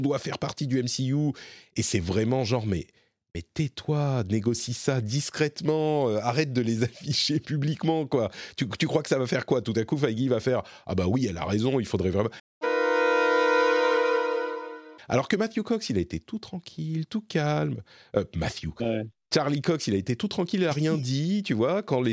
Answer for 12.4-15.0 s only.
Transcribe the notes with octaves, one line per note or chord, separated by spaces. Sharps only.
D#4 F4 A#4 B4